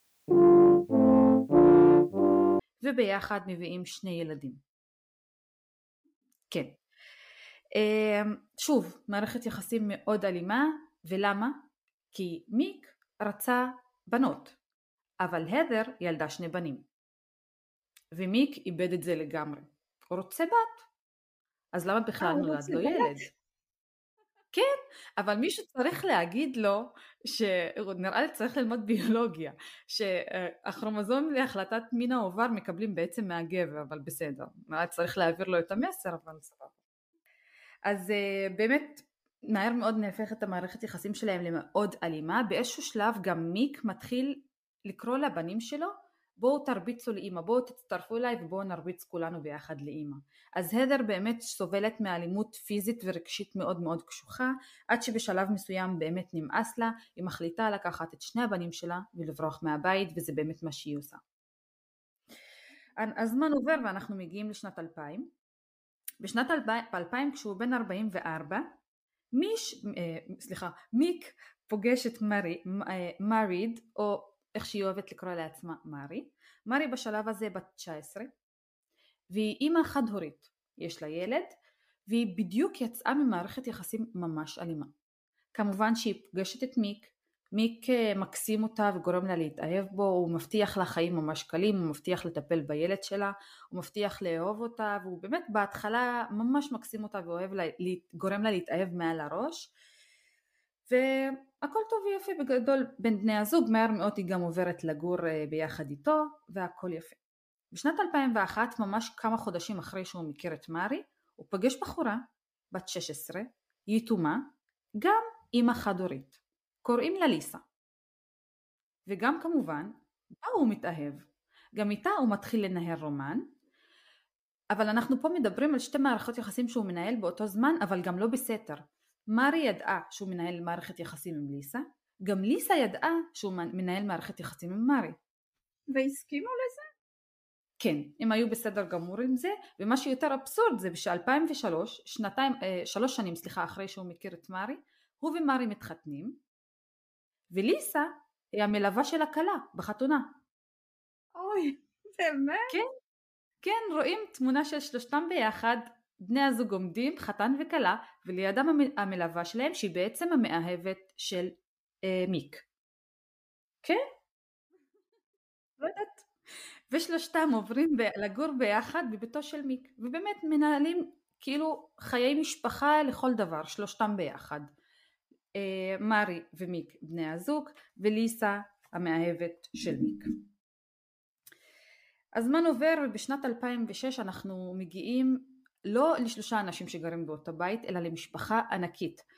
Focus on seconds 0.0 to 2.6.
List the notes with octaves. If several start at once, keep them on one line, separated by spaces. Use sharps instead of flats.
F2 D3 G3 F4
A2 A3 C4
D3 F3 D4 F4
G2 G3 D4 F4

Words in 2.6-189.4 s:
וביחד מביאים שני ילדים. כן. אמ, שוב, מערכת יחסים מאוד אלימה, ולמה? כי מיק רצה בנות, אבל הדר ילדה שני בנים. ומיק איבד את זה לגמרי. הוא רוצה בת, אז למה בכלל אה, נולד לו ילד? כן, אבל מישהו צריך להגיד לו, שנראה לי צריך ללמוד ביולוגיה, שהכרומוזום להחלטת מין העובר מקבלים בעצם מהגבר, אבל בסדר, נראה לי צריך להעביר לו את המסר, אבל סבבה. אז אה, באמת, מהר מאוד נהפכת המערכת יחסים שלהם למאוד אלימה, באיזשהו שלב גם מיק מתחיל לקרוא לבנים שלו בואו תרביצו לאימא, בואו תצטרפו אליי ובואו נרביץ כולנו ביחד לאימא. אז הדר באמת סובלת מאלימות פיזית ורגשית מאוד מאוד קשוחה, עד שבשלב מסוים באמת נמאס לה, היא מחליטה לקחת את שני הבנים שלה ולברוח מהבית וזה באמת מה שהיא עושה. הזמן עובר ואנחנו מגיעים לשנת 2000. בשנת 2000 כשהוא בן 44, מיש, אה, סליחה, מיק פוגש את מרי, אה, מריד, או איך שהיא אוהבת לקרוא לעצמה מרי. מרי בשלב הזה בת 19, והיא אימא חד-הורית. יש לה ילד, והיא בדיוק יצאה ממערכת יחסים ממש אלימה. כמובן שהיא פוגשת את מיק, מיק אה, מקסים אותה וגורם לה להתאהב בו, הוא מבטיח לה חיים ממש קלים, הוא מבטיח לטפל בילד שלה, הוא מבטיח לאהוב אותה, והוא באמת בהתחלה ממש מקסים אותה וגורם לה להתאהב מעל הראש. והכל טוב ויפה בגדול בין בני הזוג, מהר מאוד היא גם עוברת לגור אה, ביחד איתו, והכל יפה. בשנת 2001, ממש כמה חודשים אחרי שהוא מכיר את מארי, הוא פגש בחורה, בת 16, יתומה, גם אימא חד-הורית. קוראים לה ליסה. וגם כמובן, בה הוא מתאהב. גם איתה הוא מתחיל לנהל רומן, אבל אנחנו פה מדברים על שתי מערכות יחסים שהוא מנהל באותו זמן, אבל גם לא בסתר. מארי ידעה שהוא מנהל מערכת יחסים עם ליסה, גם ליסה ידעה שהוא מנהל מערכת יחסים עם מארי. והסכימו לזה? כן, הם היו בסדר גמור עם זה, ומה שיותר אבסורד זה ש-2003, שנתיים, אה, שלוש שנים סליחה אחרי שהוא מכיר את מארי, הוא ומארי מתחתנים, וליסה היא המלווה של הכלה בחתונה. אוי, באמת? כן, כן, רואים תמונה של שלושתם ביחד, בני הזוג עומדים, חתן וכלה, ולידם המלווה שלהם שהיא בעצם המאהבת של אה, מיק. כן? לא יודעת. ושלושתם עוברים ב- לגור ביחד בביתו של מיק, ובאמת מנהלים כאילו חיי משפחה לכל דבר, שלושתם ביחד. אה, מרי ומיק בני הזוג, וליסה המאהבת של מיק. הזמן עובר ובשנת 2006 אנחנו מגיעים לא לשלושה אנשים שגרים באותו בית, אלא למשפחה ענקית.